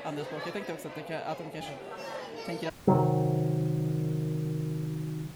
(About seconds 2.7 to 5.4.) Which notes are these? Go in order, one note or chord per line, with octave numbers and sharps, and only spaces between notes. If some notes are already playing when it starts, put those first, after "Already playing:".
C3 D#3 F#3